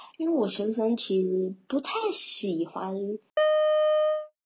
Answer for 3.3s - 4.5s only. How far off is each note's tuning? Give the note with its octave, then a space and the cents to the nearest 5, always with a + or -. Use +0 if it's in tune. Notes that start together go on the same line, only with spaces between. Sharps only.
D#5 -25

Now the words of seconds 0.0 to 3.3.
因为我先生其实不太喜欢